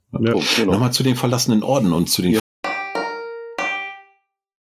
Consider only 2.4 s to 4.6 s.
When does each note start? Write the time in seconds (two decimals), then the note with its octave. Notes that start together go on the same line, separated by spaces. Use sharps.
2.64 G4
2.95 A#4
3.58 G4